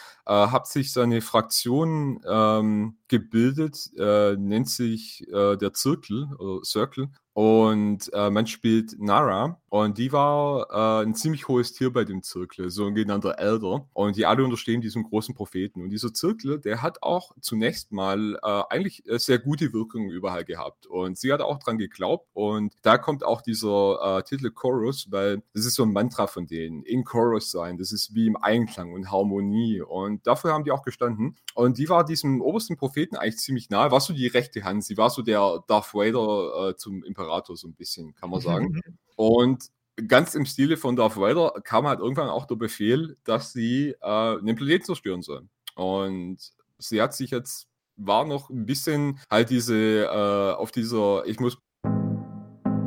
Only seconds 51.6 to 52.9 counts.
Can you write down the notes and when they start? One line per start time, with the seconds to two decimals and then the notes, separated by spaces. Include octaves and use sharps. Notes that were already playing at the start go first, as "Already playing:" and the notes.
51.84 A2 E3 G#3 C4
52.65 A2 E3 G#3 C4